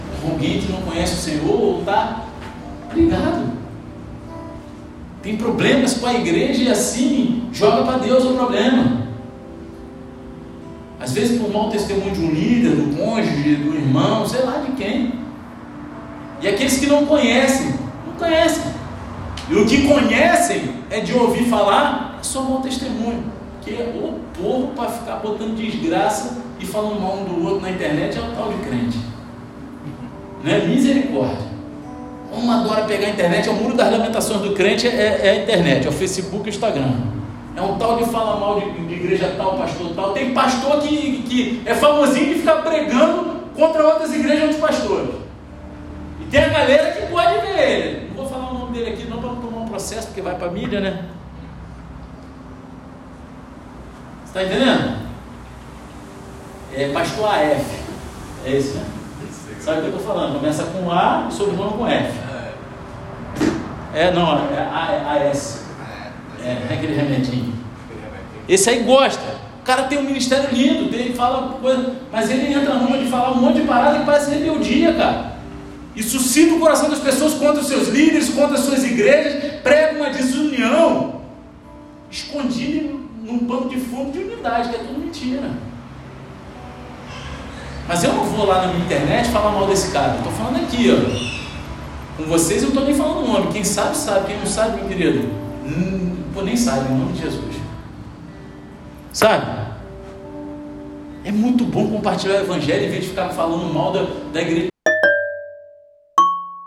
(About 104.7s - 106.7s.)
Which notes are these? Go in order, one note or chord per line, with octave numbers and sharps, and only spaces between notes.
D#5
D5
C#6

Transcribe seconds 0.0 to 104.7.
com alguém que não conhece o Senhor ou está brigado. Tem problemas com a igreja e assim joga para Deus o problema. Às vezes por mau testemunho de um líder, do cônjuge, do irmão, sei lá de quem. E aqueles que não conhecem, não conhecem. E o que conhecem é de ouvir falar, é só mau testemunho. Que é o povo para ficar botando desgraça e falando mal um do outro na internet é o tal de crente. Né? Misericórdia. Uma adora pegar a internet, é o muro das lamentações do crente, é, é a internet, é o Facebook e o Instagram. É um tal de fala mal de, de, igreja tal, pastor tal. Tem pastor que, que é famosinho de ficar pregando contra outras igrejas, outros pastores. E tem a galera que pode ver ele. Não vou falar o nome dele aqui não para não tomar um processo, porque vai para a mídia, né? Você está entendendo? É pastor AF. É esse, né? Sabe o que eu estou falando? Começa com A e sobrenome com F. É, não, é AS. É, é aquele remedinho. Esse aí gosta. O cara tem um ministério lindo, ele fala coisa, mas ele entra numa de falar um monte de parada que parece rebeldia, cara. E suscita o coração das pessoas contra os seus líderes, contra as suas igrejas, prega uma desunião, escondido num pano de fundo de unidade, que é tudo mentira. Mas eu não vou lá na minha internet falar mal desse cara. Estou falando aqui, ó. Com vocês eu não estou nem falando o nome. Quem sabe, sabe. Quem não sabe, meu querido, hum, pô, nem sabe, em nome de Jesus. Sabe? É muito bom compartilhar o evangelho em vez de ficar falando mal da, da igreja